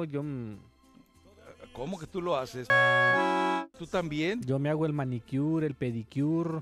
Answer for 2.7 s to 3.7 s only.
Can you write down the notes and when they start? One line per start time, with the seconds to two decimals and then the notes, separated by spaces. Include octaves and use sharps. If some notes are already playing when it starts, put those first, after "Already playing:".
Already playing: B2 C#5
3.11 F#3 C#4 E4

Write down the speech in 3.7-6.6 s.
¿Tú también? Yo me hago el manicure, el pedicure.